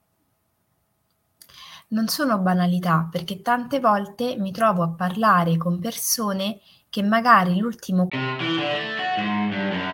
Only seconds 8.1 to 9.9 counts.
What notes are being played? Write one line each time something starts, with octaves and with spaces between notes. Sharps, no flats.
C3
E3
D3
A3
F#4
G#2
G2
F#2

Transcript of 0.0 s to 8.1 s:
Non sono banalità perché tante volte mi trovo a parlare con persone che magari l'ultimo